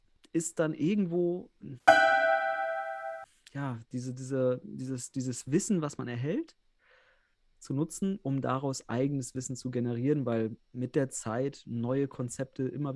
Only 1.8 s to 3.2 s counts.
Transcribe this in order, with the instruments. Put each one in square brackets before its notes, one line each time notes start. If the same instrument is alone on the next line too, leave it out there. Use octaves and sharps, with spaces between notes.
[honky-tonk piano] E5 G5 F#6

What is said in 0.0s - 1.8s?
ist dann irgendwo,